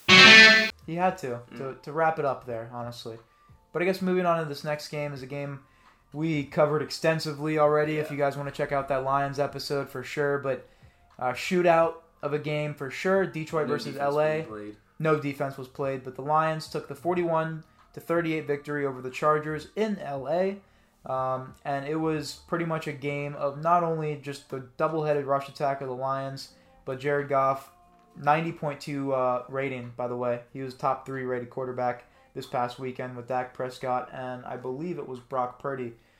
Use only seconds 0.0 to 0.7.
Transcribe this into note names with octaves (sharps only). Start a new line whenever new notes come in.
F#3
C4
A3